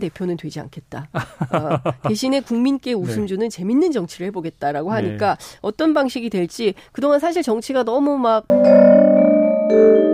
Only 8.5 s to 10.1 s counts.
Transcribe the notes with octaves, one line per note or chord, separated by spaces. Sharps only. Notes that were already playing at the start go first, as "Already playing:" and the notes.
Already playing: G3 B3 C5 D5
G3 C#5 D#5
D4
A3
A3
A3 G4 A4
D#4